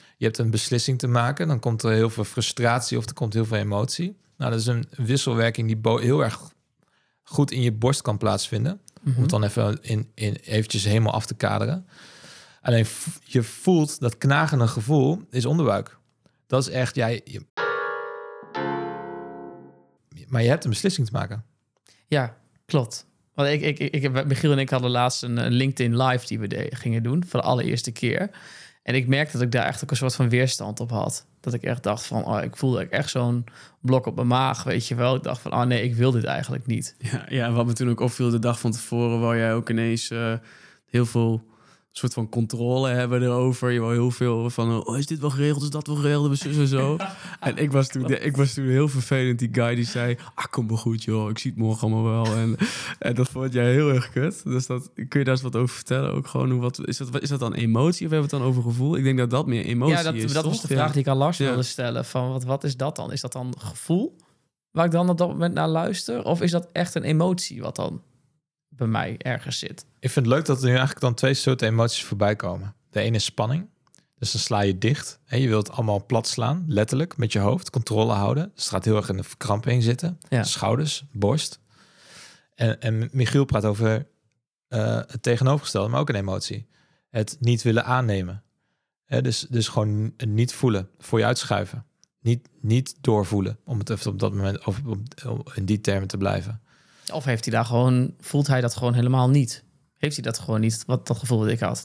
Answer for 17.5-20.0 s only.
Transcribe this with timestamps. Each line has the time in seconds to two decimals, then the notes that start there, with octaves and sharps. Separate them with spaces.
17.57 G#4 A#4 B4 C#5 D5
18.55 C#2 F3 A4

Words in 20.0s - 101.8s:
maar je hebt een beslissing te maken. Ja, klopt. Want ik, ik, ik, Michiel en ik hadden laatst een, LinkedIn live die we de, gingen doen voor de allereerste keer. En ik merkte dat ik daar echt ook een soort van weerstand op had. Dat ik echt dacht van, oh, ik voelde echt zo'n blok op mijn maag, weet je wel. Ik dacht van, oh nee, ik wil dit eigenlijk niet. Ja, ja, wat me toen ook opviel de dag van tevoren, waar jij ook ineens eh, heel veel soort van controle hebben erover. Je wou heel veel van, oh, is dit wel geregeld, is dat wel geregeld, is zus en zo. en ik was, toen, ik was toen heel vervelend, die guy die zei, ah, kom maar goed joh, ik zie het morgen allemaal wel. En, en dat vond jij heel erg kut. Dus dat, kun je daar eens wat over vertellen? Ook gewoon, hoe, wat, is, dat, is dat dan emotie of hebben we het dan over gevoel? Ik denk dat dat meer emotie ja, dat, is. dat was de vraag die ik aan Lars Ja. wilde stellen. Van wat, wat is dat dan? Is dat dan gevoel waar ik dan op dat moment naar luister? Of is dat echt een emotie wat dan bij mij ergens zit? Ik vind het leuk dat er nu eigenlijk dan twee soorten emoties voorbij komen. De ene is spanning. Dus dan sla je dicht. En je wilt allemaal plat slaan, letterlijk, met je hoofd. Controle houden. Dus het gaat heel erg in de verkramping zitten. Ja. Schouders, borst. En, en Michiel praat over eh, het tegenovergestelde, maar ook een emotie. Het niet willen aannemen. Dus, dus gewoon niet voelen, voor je uitschuiven. Niet, niet doorvoelen, om het even op dat moment of op, in die termen te blijven. Of heeft hij daar gewoon, voelt hij dat gewoon helemaal niet? Heeft hij dat gewoon niet, wat dat gevoel dat ik had?